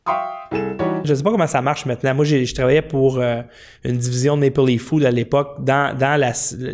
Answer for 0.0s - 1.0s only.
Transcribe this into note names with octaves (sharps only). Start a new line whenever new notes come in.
E5 F5 G5 C6 C#6 D#6
C2 G#4 A4 E7
E3 G3 D#4 F#4 G4 C#5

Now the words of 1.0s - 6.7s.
Je ne sais pas comment ça marche maintenant. Moi, je travaillais pour euh, une division de Maple Leaf Food à l'époque dans, dans la,